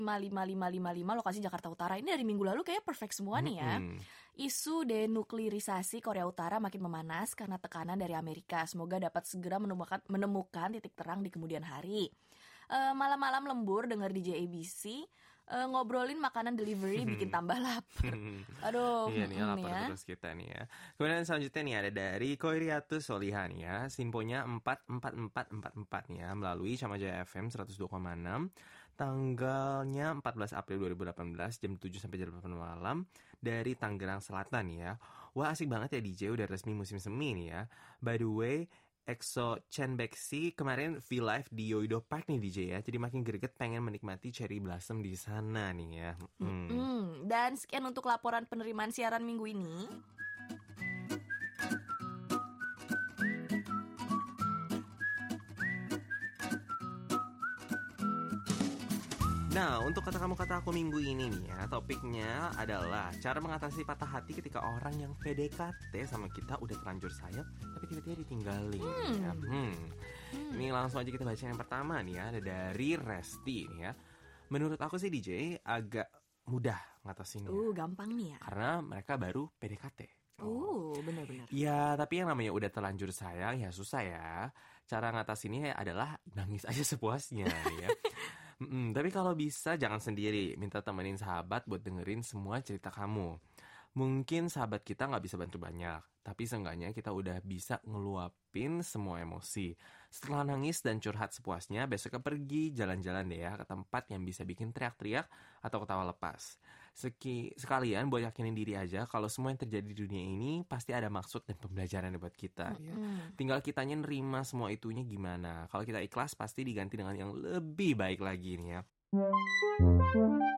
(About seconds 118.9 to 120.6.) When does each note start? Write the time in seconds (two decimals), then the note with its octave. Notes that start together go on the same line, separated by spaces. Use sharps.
119.13 G3
119.33 C6
119.46 B6
119.62 G#4
119.79 F2
119.99 C5
120.14 A3
120.27 D4
120.40 G5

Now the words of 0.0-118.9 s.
55555 lokasi Jakarta Utara. Ini dari minggu lalu kayak perfect semua nih ya. Mm. Isu denuklirisasi Korea Utara makin memanas karena tekanan dari Amerika. Semoga dapat segera menemukan menemukan titik terang di kemudian hari. Eh, malam-malam lembur dengar DJ ABC eh, ngobrolin makanan delivery bikin tambah lapar. Aduh, Iya nih lapar ya. terus kita nih ya. Kemudian selanjutnya nih ada dari Koiriatus Solihan ya. Simponya 44444 nih ya melalui Sama Jaya FM 102,6 tanggalnya 14 April 2018 jam 7 sampai jam 8 malam dari Tangerang Selatan ya. Wah asik banget ya DJ udah resmi musim semi nih ya. By the way EXO Chen Bexi kemarin V-Live di Yoido Park nih DJ ya. Jadi makin greget pengen menikmati cherry blossom di sana nih ya. Hmm. Hmm, dan sekian untuk laporan penerimaan siaran minggu ini. Nah, untuk kata kamu kata aku minggu ini nih ya, topiknya adalah cara mengatasi patah hati ketika orang yang PDKT sama kita udah terlanjur sayang, tapi tiba-tiba ditinggalin. Ya. Hmm. Ini langsung aja kita baca yang pertama nih ya, ada dari Resti nih ya. Menurut aku sih DJ agak mudah ngatasinnya. Uh, gampang nih ya. Karena mereka baru PDKT. Uh, benar-benar. Ya, tapi yang namanya udah terlanjur sayang ya susah ya. Cara ngatasinnya adalah nangis aja sepuasnya ya. Mm-mm, tapi kalau bisa jangan sendiri, minta temenin sahabat buat dengerin semua cerita kamu. Mungkin sahabat kita nggak bisa bantu banyak, tapi seenggaknya kita udah bisa ngeluapin semua emosi. Setelah nangis dan curhat sepuasnya, besoknya pergi jalan-jalan deh ya ke tempat yang bisa bikin teriak-teriak atau ketawa lepas. Seki, sekalian buat yakinin diri aja kalau semua yang terjadi di dunia ini pasti ada maksud dan pembelajaran buat kita. ya. Tinggal kitanya nerima semua itunya gimana. Kalau kita ikhlas pasti diganti dengan yang lebih baik lagi nih ya.